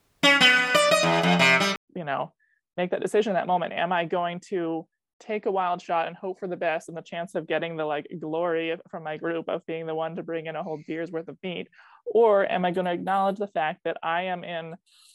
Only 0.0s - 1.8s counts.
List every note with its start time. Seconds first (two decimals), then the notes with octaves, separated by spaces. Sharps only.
0.23 C#4
0.41 B3
0.74 D5
0.91 D#5
1.03 E2
1.23 F2
1.39 C3
1.60 G3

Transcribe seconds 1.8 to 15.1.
you know make that decision that moment. Am i going to take a wild shot and hope for the best and the chance of getting the like glory from my group of being the one to bring in a whole deer's worth of meat. Or am i going to acknowledge the fact that i am in